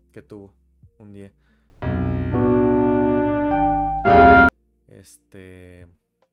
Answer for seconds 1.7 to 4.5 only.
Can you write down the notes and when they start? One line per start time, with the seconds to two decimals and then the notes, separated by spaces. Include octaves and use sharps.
1.82 B1 F2
2.33 A2 B3 D4 F#4
3.51 G#1 G5
4.05 D1 A#1 F2 G#3 G4 G#4 F5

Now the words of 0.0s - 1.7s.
que tuvo un día.